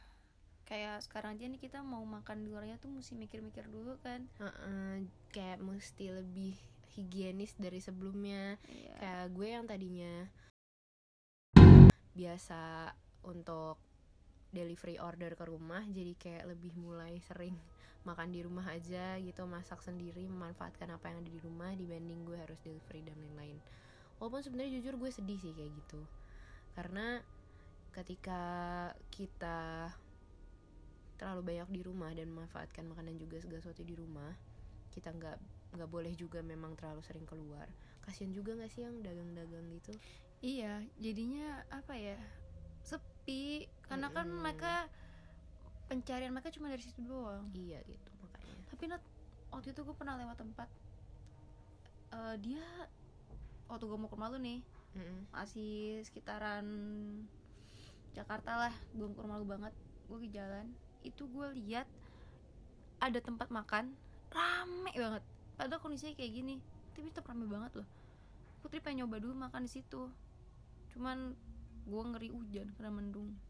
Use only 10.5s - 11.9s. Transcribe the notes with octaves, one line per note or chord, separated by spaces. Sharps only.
F#1